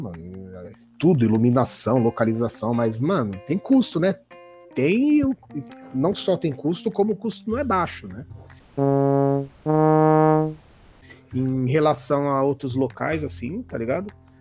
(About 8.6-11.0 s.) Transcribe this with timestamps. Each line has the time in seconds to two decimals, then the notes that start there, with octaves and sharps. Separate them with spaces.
8.78 C#3
9.66 D#3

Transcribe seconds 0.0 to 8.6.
mano? Tudo, iluminação, localização, mas, mano, tem custo, né? Tem, não só tem custo, como o custo não é baixo, né?